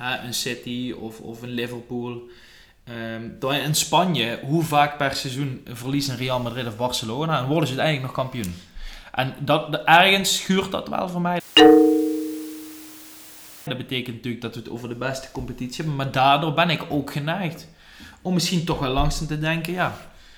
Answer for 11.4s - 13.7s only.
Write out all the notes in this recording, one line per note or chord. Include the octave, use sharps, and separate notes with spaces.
D#4 A4 A#4 F#5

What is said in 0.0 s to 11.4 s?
een City of, of een Liverpool. Um, in Spanje, hoe vaak per seizoen verliezen Real Madrid of Barcelona en worden ze uiteindelijk nog kampioen. En dat, ergens schuurt dat wel voor mij.